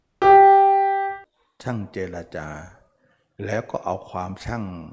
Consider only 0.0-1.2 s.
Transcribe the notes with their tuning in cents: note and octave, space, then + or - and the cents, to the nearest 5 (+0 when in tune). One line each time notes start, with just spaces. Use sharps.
G4 +0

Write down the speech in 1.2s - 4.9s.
ช่างเจรจาแล้วก็เอาความช่าง